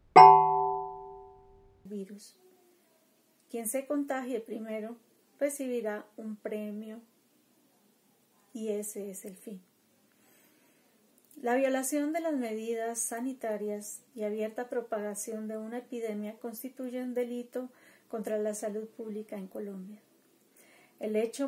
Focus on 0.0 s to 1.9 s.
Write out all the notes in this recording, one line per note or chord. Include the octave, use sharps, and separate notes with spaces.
G4 F#5 A5 B5